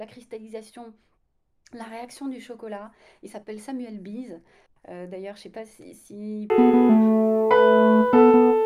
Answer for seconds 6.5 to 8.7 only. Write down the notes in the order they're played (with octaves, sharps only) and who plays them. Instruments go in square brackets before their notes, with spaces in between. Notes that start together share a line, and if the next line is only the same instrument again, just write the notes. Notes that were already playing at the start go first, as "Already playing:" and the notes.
Already playing: [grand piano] F#4 G#4 A4
[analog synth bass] B3
B3
A3
[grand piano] B4
[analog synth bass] B3 [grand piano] A4
[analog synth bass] B3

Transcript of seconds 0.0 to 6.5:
la cristallisation, la réaction du chocolat. Il s'appelle Samuel Bees. Euh, d'ailleurs, je sais pas si, s'il